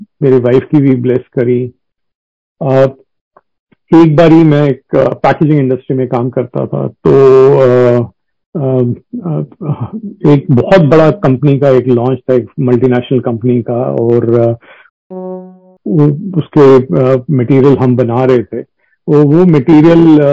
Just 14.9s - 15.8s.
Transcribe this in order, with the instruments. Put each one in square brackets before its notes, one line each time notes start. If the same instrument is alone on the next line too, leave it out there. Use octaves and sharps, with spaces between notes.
[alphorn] F#3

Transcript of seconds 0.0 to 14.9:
मेरे वाइफ की भी ब्लेस करी। आ, एक बारी मैं एक पैकेजिंग इंडस्ट्री में काम करता था तो आ, आ, एक बहुत बड़ा कंपनी का एक लॉन्च था एक मल्टीनेशनल कंपनी का और